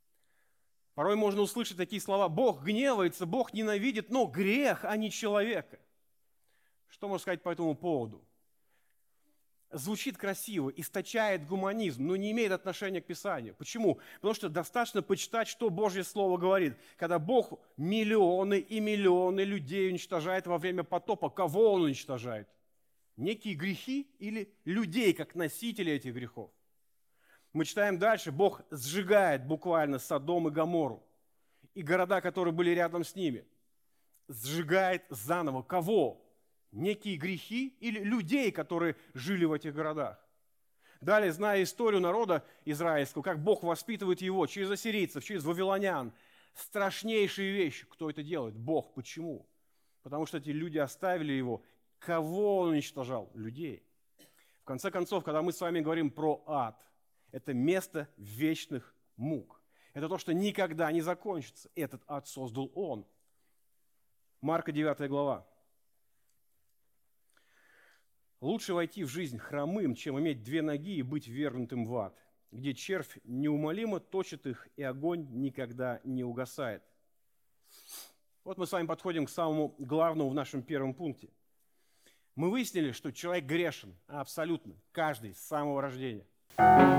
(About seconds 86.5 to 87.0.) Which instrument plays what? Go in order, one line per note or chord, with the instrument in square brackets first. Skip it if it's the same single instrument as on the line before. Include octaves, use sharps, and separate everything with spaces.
[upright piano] E1 [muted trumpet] F#5
[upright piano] C#3 F#3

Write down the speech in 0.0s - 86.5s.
Порой можно услышать такие слова, Бог гневается, Бог ненавидит, но грех, а не человека. Что можно сказать по этому поводу? Звучит красиво, источает гуманизм, но не имеет отношения к Писанию. Почему? Потому что достаточно почитать, что Божье Слово говорит. Когда Бог миллионы и миллионы людей уничтожает во время потопа, кого Он уничтожает? Некие грехи или людей, как носители этих грехов? Мы читаем дальше, Бог сжигает буквально Содом и Гамору и города, которые были рядом с ними. Сжигает заново. Кого? Некие грехи или людей, которые жили в этих городах. Далее, зная историю народа израильского, как Бог воспитывает его через ассирийцев, через вавилонян, страшнейшие вещи. Кто это делает? Бог. Почему? Потому что эти люди оставили его. Кого он уничтожал? Людей. В конце концов, когда мы с вами говорим про ад– это место вечных мук. Это то, что никогда не закончится. Этот ад создал Он. Марка 9 глава. Лучше войти в жизнь хромым, чем иметь две ноги и быть вернутым в ад, где червь неумолимо точит их, и огонь никогда не угасает. Вот мы с вами подходим к самому главному в нашем первом пункте. Мы выяснили, что человек грешен, абсолютно, каждый с самого рождения